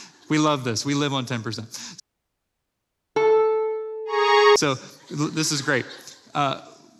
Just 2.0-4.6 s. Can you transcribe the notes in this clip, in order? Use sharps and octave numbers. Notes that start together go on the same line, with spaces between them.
A4
G#4 A#5 C#6